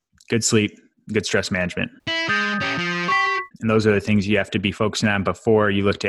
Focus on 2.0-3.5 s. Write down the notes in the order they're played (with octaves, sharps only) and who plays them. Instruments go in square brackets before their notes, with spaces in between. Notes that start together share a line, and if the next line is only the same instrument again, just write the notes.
[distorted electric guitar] E4 [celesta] F#7
[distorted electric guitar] G#3 [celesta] D#6 G6 A6
[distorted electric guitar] C#4 G4
F3
[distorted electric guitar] G4 G5 [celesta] C#6 B6